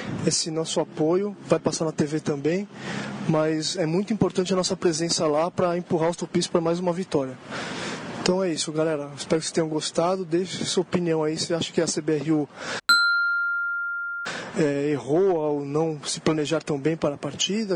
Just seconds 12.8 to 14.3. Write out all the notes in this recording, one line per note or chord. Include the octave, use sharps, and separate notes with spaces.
F6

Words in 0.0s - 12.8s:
esse nosso apoio, vai passar na TV também, mas é muito importante a nossa presença lá para empurrar os tupis para mais uma vitória. Então é isso, galera. Espero que vocês tenham gostado. Deixe sua opinião aí. Você acha que a CBRU